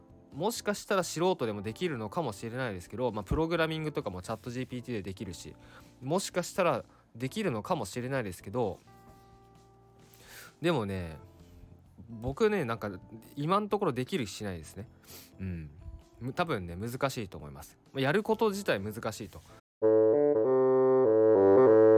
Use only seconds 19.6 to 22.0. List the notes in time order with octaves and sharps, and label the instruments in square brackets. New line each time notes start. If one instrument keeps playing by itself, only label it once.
[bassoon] A2
D3
A2
C3
A2
G2
C3
A2